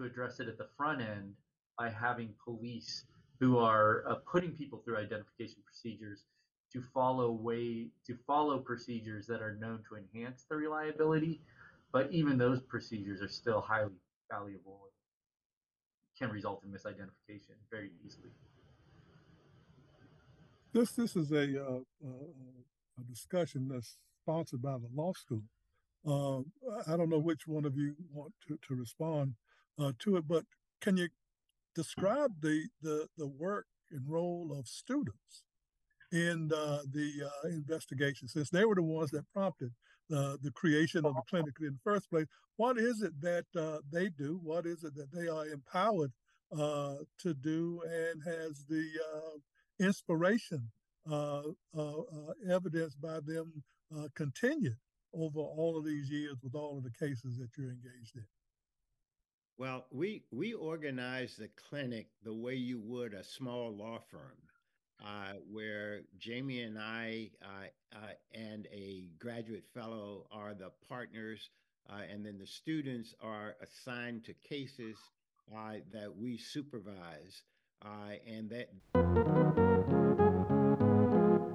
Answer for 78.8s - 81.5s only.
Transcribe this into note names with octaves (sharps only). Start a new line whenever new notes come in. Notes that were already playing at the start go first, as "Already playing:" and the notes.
F2 B3 B4
A#3 A#4
D#3 F#3
B3 B4
F#2 A#3 A#4
C#3 F3 G#3
F#2 G#3 G#4
C#3 G#3
G#2 B3
F3 G#3